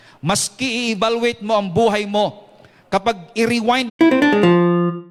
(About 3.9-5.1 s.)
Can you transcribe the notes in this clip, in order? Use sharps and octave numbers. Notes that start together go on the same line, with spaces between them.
E4
C4
D4
G#3
F3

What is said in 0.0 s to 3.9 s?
Maski i-evaluate mo ang buhay mo, kapag i-rewind